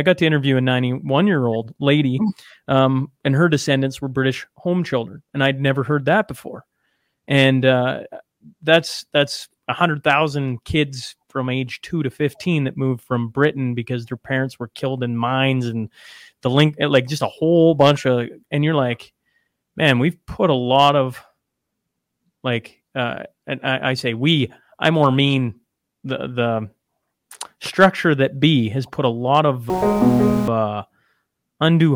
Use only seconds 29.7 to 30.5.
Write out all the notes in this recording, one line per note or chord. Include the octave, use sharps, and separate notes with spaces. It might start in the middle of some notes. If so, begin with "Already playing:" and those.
Already playing: F#3
G#3
B2
G#3